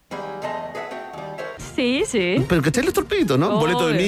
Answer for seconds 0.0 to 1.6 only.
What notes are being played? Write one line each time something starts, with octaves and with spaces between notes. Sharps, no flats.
D#2 F#3 G3 G#4 B5
E2 G#3 A3 D#5 A5 C6
G#4 B4 C#5 E5 F#5
A3 F#4 F#5 G5
D#2 G3
F#4 A#4 C5 C#5 E5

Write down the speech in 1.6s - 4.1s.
Sí, sí, Pero ¿cachai los torpeditos, no? Un boleto de Obvio.